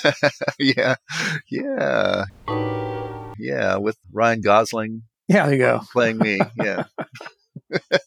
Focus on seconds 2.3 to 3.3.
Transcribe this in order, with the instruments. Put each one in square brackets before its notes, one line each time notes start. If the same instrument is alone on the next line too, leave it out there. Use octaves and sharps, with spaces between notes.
[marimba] A2 D#4 [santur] D4 F#4 C#5 [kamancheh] G4 A#4 [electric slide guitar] B4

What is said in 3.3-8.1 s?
Yeah. With Ryan Gosling yeah, there you go. Playing me. Yeah.